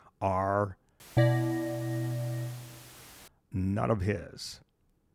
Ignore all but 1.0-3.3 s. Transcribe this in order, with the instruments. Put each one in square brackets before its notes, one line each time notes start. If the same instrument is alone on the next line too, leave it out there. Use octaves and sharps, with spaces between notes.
[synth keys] B2 E4 D5 A#6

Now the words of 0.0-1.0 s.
are